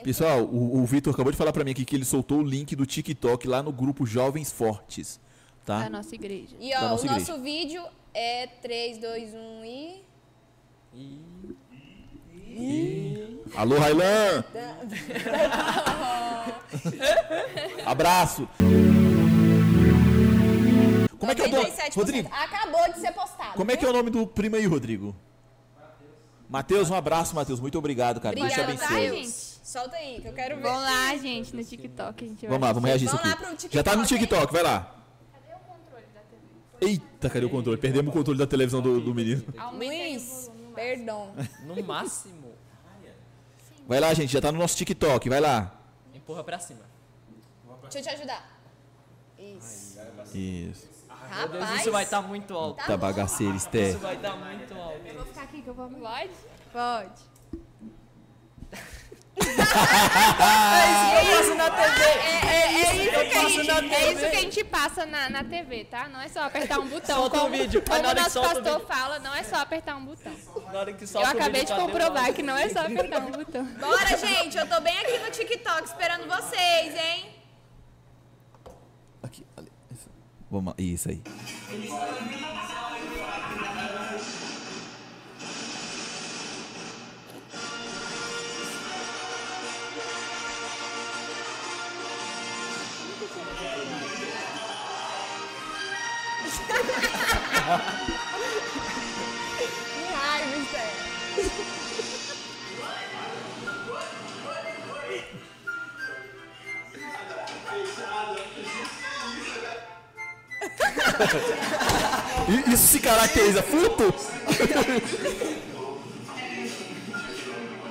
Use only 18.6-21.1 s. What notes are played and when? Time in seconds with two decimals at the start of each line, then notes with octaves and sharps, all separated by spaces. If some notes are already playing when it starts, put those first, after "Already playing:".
Already playing: F#2 D3 F#3 A3
19.03 A2 E3 A3
19.64 E2 B2 F#3 A3
19.94 A3
20.24 A2 F#3 A3
20.55 B3